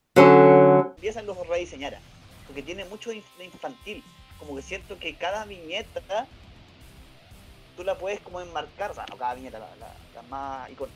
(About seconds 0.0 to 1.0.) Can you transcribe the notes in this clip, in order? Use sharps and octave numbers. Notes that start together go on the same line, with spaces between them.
D3 F#3 C#4 A4